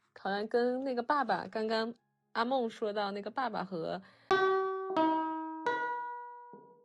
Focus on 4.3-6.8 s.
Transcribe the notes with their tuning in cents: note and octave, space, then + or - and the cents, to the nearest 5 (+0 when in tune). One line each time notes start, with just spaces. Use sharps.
G4 -45
D#4 +40
B4 -40